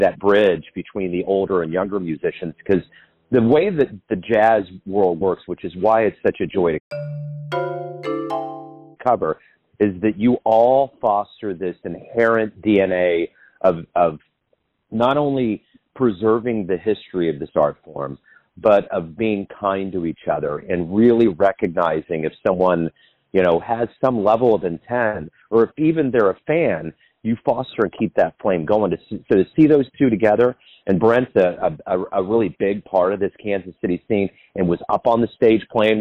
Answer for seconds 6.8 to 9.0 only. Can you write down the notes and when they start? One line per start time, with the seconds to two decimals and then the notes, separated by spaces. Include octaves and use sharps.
6.91 D3 D5
7.52 F4 F#4 C5 C#5 F5 B5
8.03 D4 E4 A4 C5
8.30 E5 G5 G#5 C6